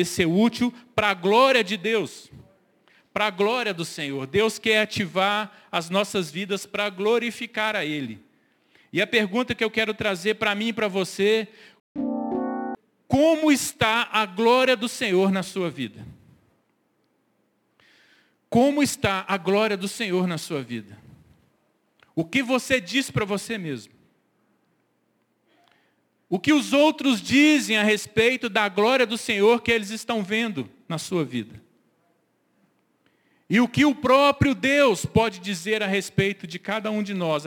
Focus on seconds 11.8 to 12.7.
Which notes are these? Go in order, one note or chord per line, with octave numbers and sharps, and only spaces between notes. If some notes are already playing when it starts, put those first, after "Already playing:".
A#3 C4 D4
C4 F#4